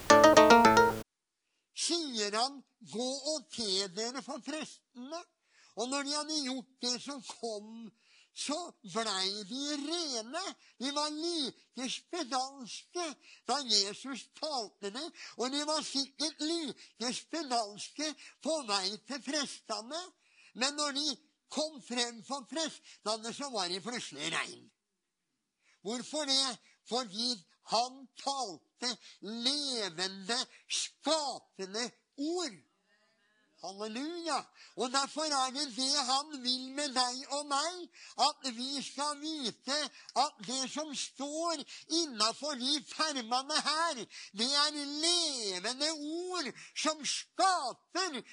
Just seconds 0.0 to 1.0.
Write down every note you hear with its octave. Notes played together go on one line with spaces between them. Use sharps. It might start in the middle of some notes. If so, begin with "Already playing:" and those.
A2 D4 D5
D#4 D#5
A3 D#4 D#5
A#3 A#4
A2 A4
A#4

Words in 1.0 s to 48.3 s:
sier han, 'Gå og te dere for prestene'. Og når de hadde gjort det, som kom så blei de rene. De var like spedalske da Jesus talte det. Og de var sikkert like spedalske på vei til prestene. Men når de kom frem for prestene, så var i plutselig regn. Hvorfor det? Fordi han talte levende, skapende ord. Halleluja. Og derfor er det det han vil med deg og meg. At vi skal vite at det som står innafor de permene her, det er levende ord som skaper